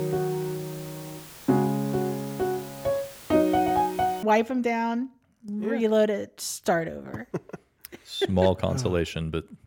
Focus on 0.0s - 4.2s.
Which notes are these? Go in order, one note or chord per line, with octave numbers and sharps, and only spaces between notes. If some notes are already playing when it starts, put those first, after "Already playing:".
Already playing: D#3 F#3 D#4
F#4
C#3 G#3 C#4 F#4
F#4
F#4
C#5
F#3 D#4 D#5
F#5
F#5
G#5
F#5